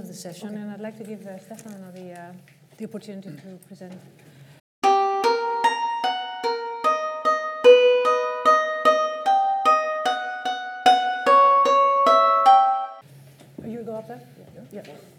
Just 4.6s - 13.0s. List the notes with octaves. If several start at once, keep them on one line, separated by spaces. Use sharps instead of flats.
G4
A#4
A#5
F#5
A#4
D#5
D#5
B4
D#5
D#5
D#5
G5
D#5
F#5
F#5
F#5
C#5
C#5
E5
G5